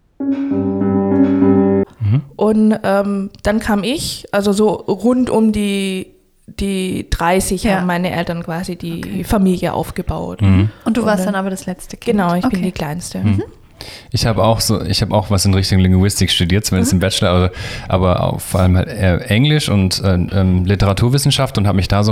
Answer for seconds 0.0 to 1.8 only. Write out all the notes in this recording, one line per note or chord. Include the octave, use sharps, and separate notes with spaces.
C#4
G2
G2
C#4
G2